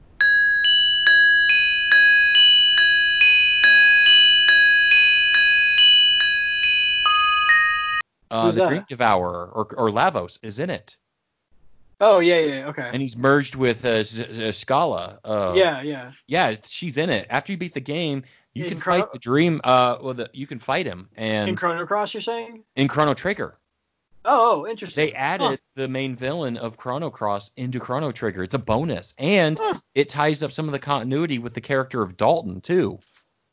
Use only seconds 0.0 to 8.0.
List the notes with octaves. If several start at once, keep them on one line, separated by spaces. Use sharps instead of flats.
G#6
F#7
G#6
D#7
G#6
F#7
G#6
D#7
G#6
F#7
G#6
D#7
G#6
F#7
G#6
D#7
D#6
A#6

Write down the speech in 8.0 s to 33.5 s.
Uh, the that? Dream Devourer or or Lavos is in it. Oh yeah yeah okay. And he's merged with uh, Z- Schala. Uh, yeah yeah. Yeah, she's in it. After you beat the game, you in can Chrono- fight the Dream. Uh, well, the, you can fight him and in Chrono Cross, you're saying? In Chrono Trigger. Oh, interesting. They added huh. the main villain of Chrono Cross into Chrono Trigger. It's a bonus, and huh. it ties up some of the continuity with the character of Dalton too.